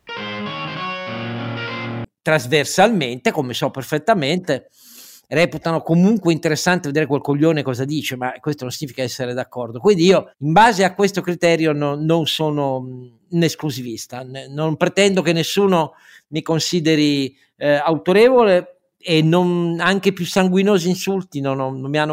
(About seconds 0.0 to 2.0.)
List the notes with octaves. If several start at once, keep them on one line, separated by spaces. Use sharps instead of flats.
A#4
G#3 C5
D#3 C#5
C5
F#3 C#5
A#2
C#4
A#4
A#2 C5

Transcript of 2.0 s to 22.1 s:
trasversalmente, come so perfettamente, reputano comunque interessante vedere quel coglione cosa dice, ma questo non significa essere d'accordo. Quindi io, in base a questo criterio, no, non sono un esclusivista, non pretendo che nessuno mi consideri eh, autorevole e non, anche più sanguinosi insulti non, non, non, mi hanno